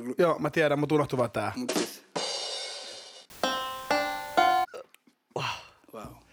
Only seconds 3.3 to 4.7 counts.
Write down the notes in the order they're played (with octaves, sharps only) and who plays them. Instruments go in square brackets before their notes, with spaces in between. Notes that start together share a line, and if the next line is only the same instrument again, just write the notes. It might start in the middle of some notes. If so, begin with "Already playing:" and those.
[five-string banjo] C4
[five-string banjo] D4 [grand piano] G5
[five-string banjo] F4 [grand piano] F#5